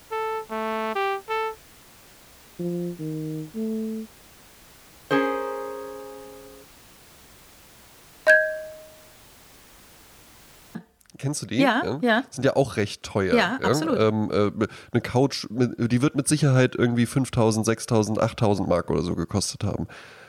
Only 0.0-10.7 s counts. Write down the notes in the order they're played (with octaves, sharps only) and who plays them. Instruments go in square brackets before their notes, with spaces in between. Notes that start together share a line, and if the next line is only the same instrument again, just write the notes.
[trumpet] A4
A3
G4
A4
[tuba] F3
D#3
A3
[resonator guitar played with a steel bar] C#4 G#4 A#4 C5
[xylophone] D#5 G6 G#6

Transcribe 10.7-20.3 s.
Ne? Kennst du die? Ja, ja. Sind ja auch recht teuer. Ja, absolut. Ähm, äh, eine Couch, die wird mit Sicherheit irgendwie 5000, 6000, 8000 Mark oder so gekostet haben.